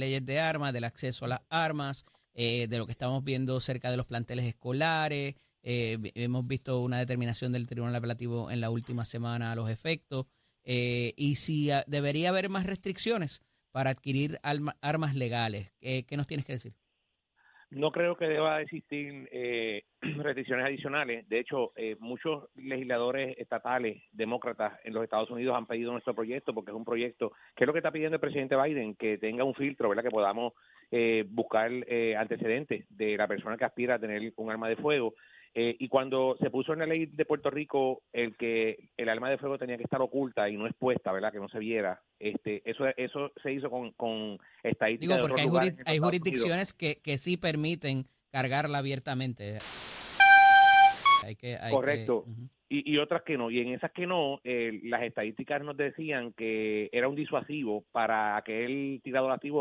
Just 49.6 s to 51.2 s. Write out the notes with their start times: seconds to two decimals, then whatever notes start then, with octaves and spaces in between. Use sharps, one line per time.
50.20 G5
51.05 C#6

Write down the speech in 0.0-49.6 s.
leyes de armas, del acceso a las armas, eh, de lo que estamos viendo cerca de los planteles escolares. Eh, hemos visto una determinación del Tribunal Apelativo en la última semana a los efectos. eh, y si ah, debería haber más restricciones para adquirir alma- armas legales. ¿Qué nos tienes que decir? No creo que deba existir eh, restricciones adicionales. De hecho, eh, muchos legisladores estatales demócratas en los Estados Unidos han pedido nuestro proyecto porque es un proyecto que es lo que está pidiendo el presidente Biden, que tenga un filtro, ¿verdad? Que podamos eh, buscar eh, antecedentes de la persona que aspira a tener un arma de fuego. Eh, y cuando se puso en la ley de Puerto Rico el que el arma de fuego tenía que estar oculta y no expuesta, ¿verdad? Que no se viera. Este, eso eso se hizo con, con estadísticas Digo, de porque hay, los hay Estados Unidos. jurisdicciones que, que sí permiten cargarla abiertamente.